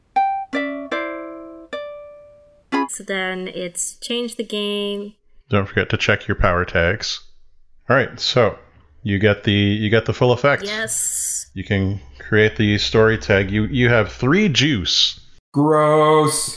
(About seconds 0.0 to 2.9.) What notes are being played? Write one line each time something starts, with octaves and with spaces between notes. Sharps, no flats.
G5
C#4 D5 E5
E4 C5 D5
D5
C#4 F4 G#4 B5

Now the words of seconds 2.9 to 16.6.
So then it's change the game. Don't forget to check your power tags. All right, so you get the you get the full effect. Yes. You can create the story tag. You you have three juice. Gross.